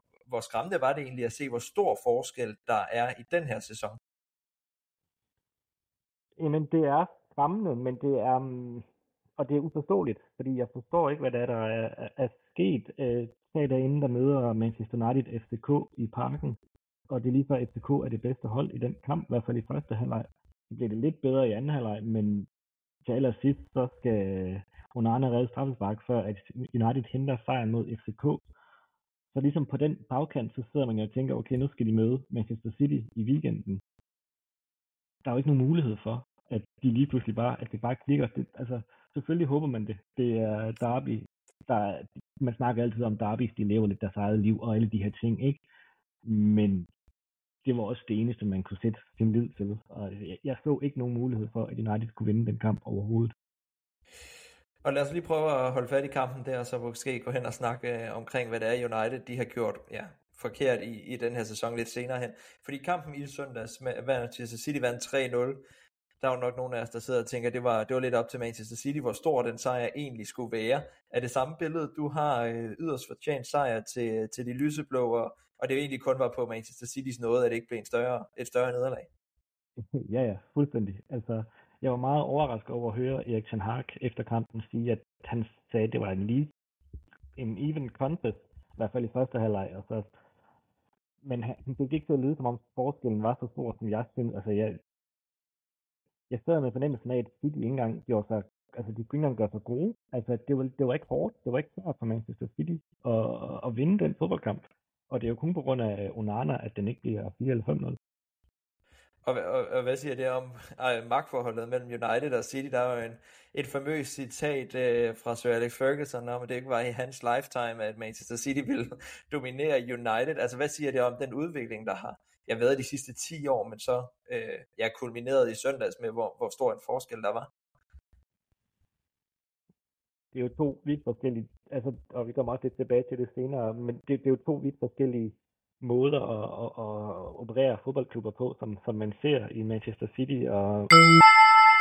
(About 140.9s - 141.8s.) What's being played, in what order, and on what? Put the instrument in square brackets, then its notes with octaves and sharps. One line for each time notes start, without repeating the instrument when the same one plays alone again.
[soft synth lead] E3 [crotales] E6 C7
[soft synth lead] A5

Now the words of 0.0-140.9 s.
hvor skræmmende var det egentlig at se, hvor stor forskel der er i den her sæson? Jamen, det er skræmmende, men det er, Um og det er uforståeligt, fordi jeg forstår ikke, hvad der er, der er, er sket øh, tre dage inden, der møder Manchester United FCK i parken. Og det er lige før FCK er det bedste hold i den kamp, i hvert fald i første halvleg. Det bliver det lidt bedre i anden halvleg, men til allersidst, så skal Onana redde straffespark, før at United henter sejren mod FCK. Så ligesom på den bagkant, så sidder man og tænker, okay, nu skal de møde Manchester City i weekenden. Der er jo ikke nogen mulighed for, at de lige pludselig bare, at det bare klikker. Det, altså, selvfølgelig håber man det. Det er Derby. Der, man snakker altid om Derbys, de lever lidt deres eget liv og alle de her ting, ikke? Men det var også det eneste, man kunne sætte sin lid til. Og jeg, jeg så ikke nogen mulighed for, at United kunne vinde den kamp overhovedet. Og lad os lige prøve at holde fat i kampen der, så måske gå hen og snakke øh, omkring, hvad det er United, de har gjort ja, forkert i, i den her sæson lidt senere hen. Fordi kampen i søndags med Manchester City vandt 3-0, der er jo nok nogle af os, der sidder og tænker, det var, det var lidt op til Manchester City, hvor stor den sejr egentlig skulle være. Er det samme billede, du har øh, yderst fortjent sejr til, til de lyseblå, og, og det egentlig kun var på Manchester Citys noget, at det ikke blev en større, et større nederlag? Ja, ja, fuldstændig. Altså, jeg var meget overrasket over at høre Erik Ten Hag efter kampen sige, at han sagde, at det var en lige en even contest, i hvert fald i første halvleg, og så men han, han fik ikke til at lyde, som om forskellen var så stor, som jeg synes. Altså, jeg, jeg sad med fornemmelsen af, at City ikke engang gjorde sig, altså de kunne ikke engang gøre sig gode. Altså, det var, det var ikke hårdt, det var ikke svært for Manchester City at, at vinde den fodboldkamp. Og det er jo kun på grund af Onana, at den ikke bliver 4 eller 5-0. Og, og, og hvad siger det om øh, magtforholdet mellem United og City? Der er jo en, et famøst citat øh, fra Sir Alex Ferguson om, at det ikke var i hans lifetime, at Manchester City ville dominere United. Altså hvad siger det om den udvikling, der har jeg været de sidste 10 år, men så øh, jeg kulminerede i søndags med, hvor, hvor stor en forskel der var? Det er jo to vidt forskellige, altså, og vi kommer også lidt tilbage til det senere, men det, det er jo to vidt forskellige måder at, at, at operere fodboldklubber på, som, som man ser i Manchester City og,